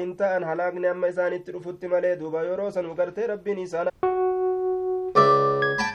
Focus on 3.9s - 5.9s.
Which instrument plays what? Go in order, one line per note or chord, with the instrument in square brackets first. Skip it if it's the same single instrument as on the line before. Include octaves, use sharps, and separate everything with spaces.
[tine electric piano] F#4
[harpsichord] C#2 D5 E5
[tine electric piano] G#6
[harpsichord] G5 A5 B5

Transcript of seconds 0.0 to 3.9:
hin ta'an halaakni amma isaanitti dhufutti malee duuba yeroo sanu gartee rabbiin isaan